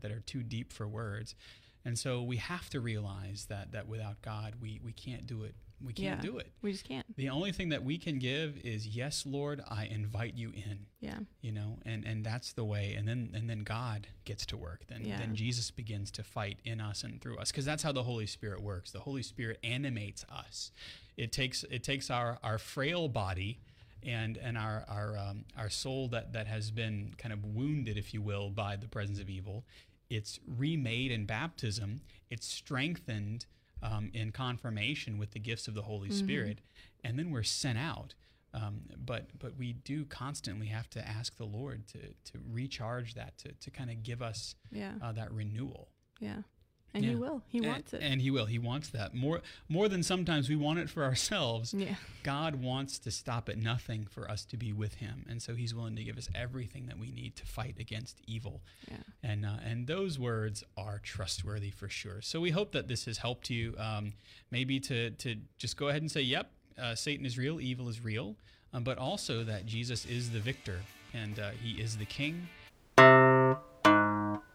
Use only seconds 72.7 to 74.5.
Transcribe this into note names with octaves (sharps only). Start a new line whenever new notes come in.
C3
G#2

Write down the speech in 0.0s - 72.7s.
That are too deep for words. And so we have to realize that that without God, we we can't do it. We can't do it. We just can't. The only thing that we can give is, yes, Lord, I invite you in Yeah. you know and and that's the way and then and then god gets to work then Yeah. then jesus begins to fight in us and through us because that's how the holy spirit works the holy spirit animates us it takes it takes our our frail body and and our our um, our soul that that has been kind of wounded if you will by the presence of evil it's remade in baptism it's strengthened um, in confirmation with the gifts of the Holy Mm-hmm. Spirit, and then we're sent out. Um, but but we do constantly have to ask the Lord to to recharge that to to kind of give us Yeah. uh, that renewal. Yeah. And he will. He And- wants it. and He will. He wants that more more than sometimes we want it for ourselves. Yeah. God wants to stop at nothing for us to be with Him, and so He's willing to give us everything that we need to fight against evil. Yeah. And uh, and those words are trustworthy for sure. So we hope that this has helped you. Um, maybe to to just go ahead and say, "Yep, uh, Satan is real, evil is real," um, but also that Jesus is the victor and uh, He is the King.